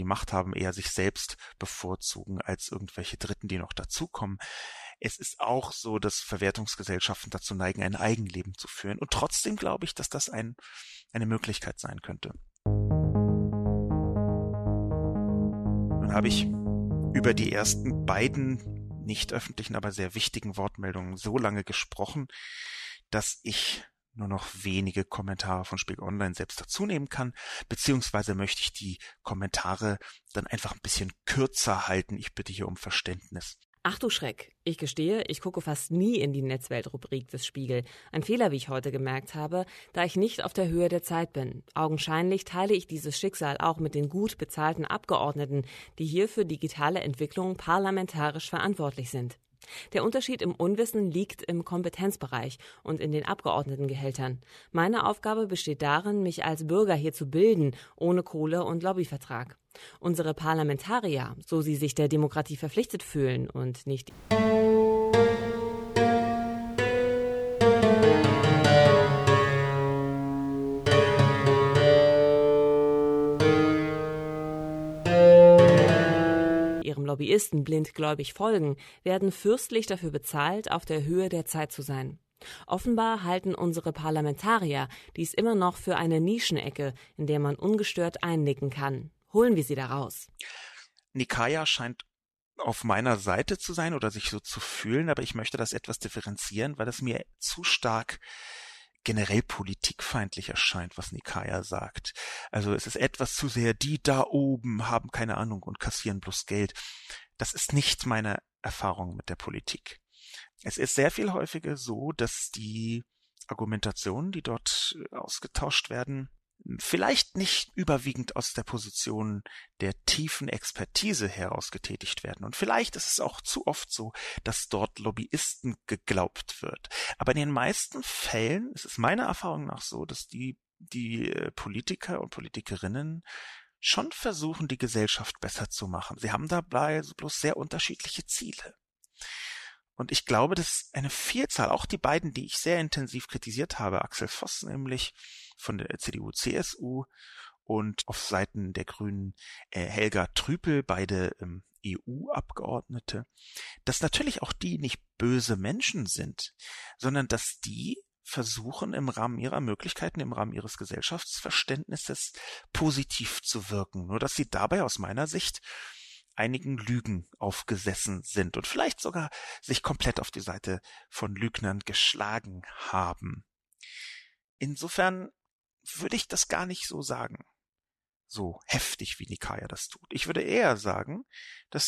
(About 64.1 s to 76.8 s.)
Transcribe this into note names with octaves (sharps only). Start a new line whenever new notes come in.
A3
A#3
A#3
B3
A#3
A3
D#3
C#3
D#3
D3
C#3
C#3
D3
C#3
C#3
C#3
D3
D#3
F3
C#3
D3
D#3
E3